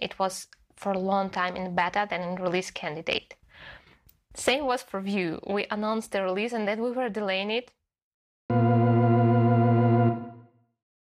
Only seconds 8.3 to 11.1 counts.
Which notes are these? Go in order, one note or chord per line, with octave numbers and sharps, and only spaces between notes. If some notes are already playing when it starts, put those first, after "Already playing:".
A#2 B3 F4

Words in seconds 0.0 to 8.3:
It was for a long time in beta than in release candidate. Same was for Vue. We announced the release and then we were delaying it